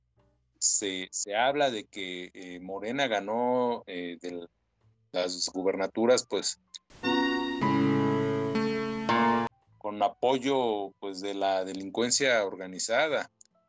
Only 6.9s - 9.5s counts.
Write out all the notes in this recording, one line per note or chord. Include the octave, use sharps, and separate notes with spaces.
B3 C#4 F4 F#4 A#5
A2 C#3 G#3 B5
A3
A#2 A#3